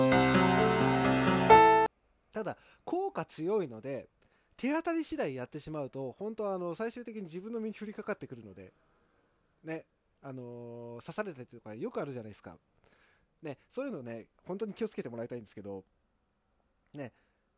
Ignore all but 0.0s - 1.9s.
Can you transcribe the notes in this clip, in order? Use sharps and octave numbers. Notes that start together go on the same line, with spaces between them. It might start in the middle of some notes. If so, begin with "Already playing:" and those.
Already playing: C3 C5
C2
F#3
A3
C3
C2
F#3
E4 A4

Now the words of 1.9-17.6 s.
ただ、効果強いので、手当たり次第やってしまうと、本当はあの最終的に自分の身に降りかかってくるので、ね、あのー、刺されたりとかよくあるじゃないですか。ね、そういうのね、本当に気をつけてもらいたいんですけど、ね、